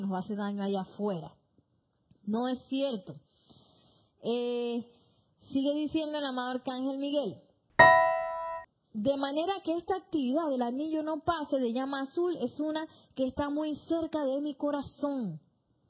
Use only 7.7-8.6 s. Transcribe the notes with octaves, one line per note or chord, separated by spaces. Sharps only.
E5 F#5 B5 A#6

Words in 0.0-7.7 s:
nos va a hacer daño allá afuera. No es cierto. Eh, sigue diciendo el amado Arcángel Miguel,